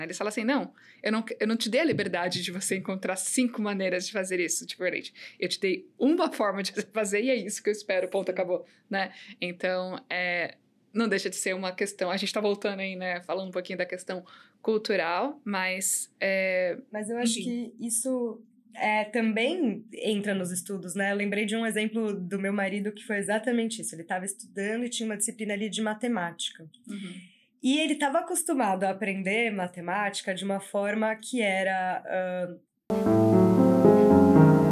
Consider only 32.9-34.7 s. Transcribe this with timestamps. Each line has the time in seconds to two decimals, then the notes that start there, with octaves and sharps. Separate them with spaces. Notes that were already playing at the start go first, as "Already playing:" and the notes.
Already playing: G3 A3
33.06 A2
33.33 F#3
33.58 C4
33.84 G#3
34.10 F#2
34.36 D#3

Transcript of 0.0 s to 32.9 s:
Eles falam assim: não eu, não, eu não te dei a liberdade de você encontrar cinco maneiras de fazer isso diferente. Eu te dei uma forma de fazer e é isso que eu espero, ponto, acabou, né? Então, é, não deixa de ser uma questão. A gente está voltando aí, né? Falando um pouquinho da questão cultural, mas. É, mas eu acho enfim. que isso é, também entra nos estudos, né? Eu lembrei de um exemplo do meu marido que foi exatamente isso. Ele estava estudando e tinha uma disciplina ali de matemática. Uhum. E ele estava acostumado a aprender matemática de uma forma que era: uh,